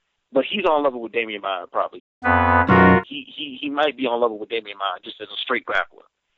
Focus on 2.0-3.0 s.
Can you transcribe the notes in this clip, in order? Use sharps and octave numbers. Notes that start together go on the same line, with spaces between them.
F2 B3 B4
B1 F#2 F4 F#4 A#4